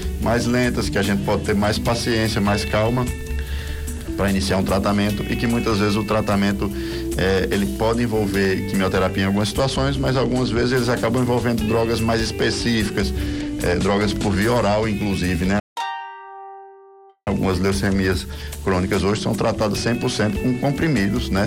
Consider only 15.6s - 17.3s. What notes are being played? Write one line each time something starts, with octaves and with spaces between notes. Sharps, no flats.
G4 A#5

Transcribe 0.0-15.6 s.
mais lentas que a gente pode ter mais paciência, mais calma para iniciar um tratamento e que muitas vezes o tratamento eh, ele pode envolver quimioterapia em algumas situações, mas algumas vezes eles acabam envolvendo drogas mais específicas, eh, drogas por via oral, inclusive, né?